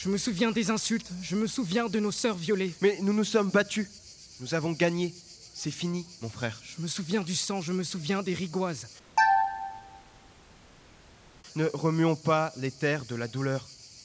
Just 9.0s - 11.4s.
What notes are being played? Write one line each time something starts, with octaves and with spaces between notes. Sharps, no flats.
G5 A5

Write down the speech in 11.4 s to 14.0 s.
Ne remuons pas les terres de la douleur.